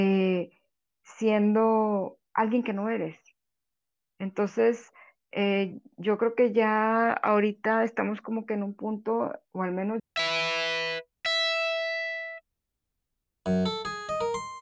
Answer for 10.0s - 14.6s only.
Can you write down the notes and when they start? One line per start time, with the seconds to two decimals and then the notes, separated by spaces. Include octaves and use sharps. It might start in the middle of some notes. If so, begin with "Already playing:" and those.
10.17 B4 E5
11.26 E5
13.46 F#2
13.66 A4
13.85 G#4
14.09 D#5
14.21 A#4
14.34 C6